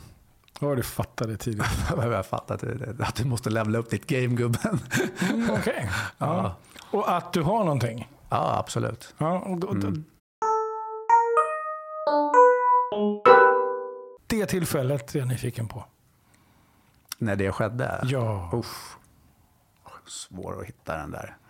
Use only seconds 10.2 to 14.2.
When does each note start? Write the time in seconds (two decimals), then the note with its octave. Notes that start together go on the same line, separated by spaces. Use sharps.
10.42 A4
11.09 A#4
11.37 D#5
12.07 D4
12.34 B4
12.92 G#3
13.26 G4 A#4 B4 E6